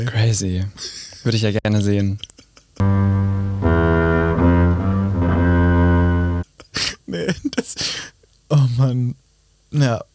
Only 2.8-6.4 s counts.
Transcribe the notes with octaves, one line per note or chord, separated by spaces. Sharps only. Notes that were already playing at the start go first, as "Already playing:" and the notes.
Already playing: G2
E2
F2
G2
F2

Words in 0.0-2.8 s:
Crazy. Würde ich ja gerne sehen.